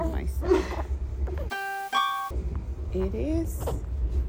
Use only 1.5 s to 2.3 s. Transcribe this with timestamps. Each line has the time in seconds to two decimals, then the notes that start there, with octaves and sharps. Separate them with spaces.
1.51 G4 G5
1.93 G5 C#6 D6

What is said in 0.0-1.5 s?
Myself.